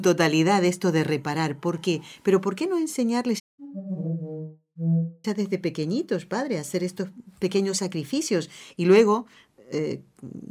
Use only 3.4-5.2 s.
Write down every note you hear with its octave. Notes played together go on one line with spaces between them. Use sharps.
C#4
G3
F#3
D#3
E3
D#3
E3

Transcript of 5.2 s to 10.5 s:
ya desde pequeñitos, padre, a hacer estos pequeños sacrificios? Y luego, eh,